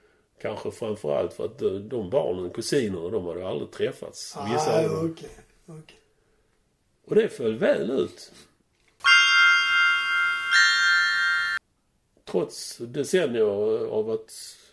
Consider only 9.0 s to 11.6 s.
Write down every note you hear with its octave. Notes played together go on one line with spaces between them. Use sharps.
C#6 E6 F6 G6 C7 F7
F6 G6 A6 A#6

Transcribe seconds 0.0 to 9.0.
kanske framförallt för att de, barnen, kusinerna, de hade aldrig träffats. Ah, okej. okej. Och det föll väl ut.